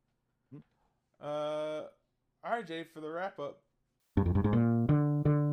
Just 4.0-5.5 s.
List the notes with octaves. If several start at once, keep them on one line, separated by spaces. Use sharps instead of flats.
G2
F2
G2
G#2
A#2
D3
D3